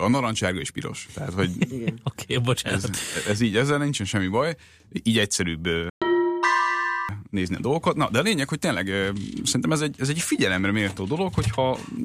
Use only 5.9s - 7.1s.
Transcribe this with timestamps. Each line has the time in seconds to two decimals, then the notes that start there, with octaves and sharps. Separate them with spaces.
6.02 F4
6.43 B5 C6 D6 G6 A6 B6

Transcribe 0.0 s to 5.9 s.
A narancsárga is piros. Tehát, hogy Oké, okay, bocsánat. ez, ez így, ezzel nincsen semmi baj. Így egyszerűbb